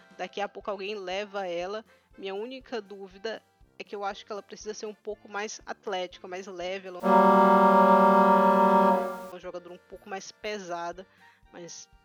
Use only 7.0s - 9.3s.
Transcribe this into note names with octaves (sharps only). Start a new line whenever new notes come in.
F#3 G3 A#3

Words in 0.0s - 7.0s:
Daqui a pouco alguém leva ela. Minha única dúvida é que eu acho que ela precisa ser um pouco mais atlética, mais leve, ela